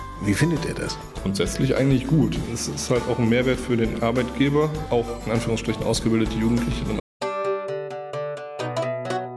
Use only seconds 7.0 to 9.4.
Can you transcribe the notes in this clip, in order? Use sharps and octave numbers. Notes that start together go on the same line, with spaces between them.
G3 D4
G3
D3
D3
D3
D3
B2 D#4
E4
B2
F#3
F#4